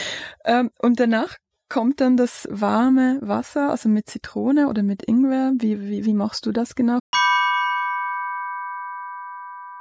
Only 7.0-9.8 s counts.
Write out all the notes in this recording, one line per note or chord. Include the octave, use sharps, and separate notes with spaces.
B5 D6 G6 C#7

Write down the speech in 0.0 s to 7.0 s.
Ähm, und danach kommt dann das warme Wasser, also mit Zitrone oder mit Ingwer. Wie, wie, wie machst du das genau?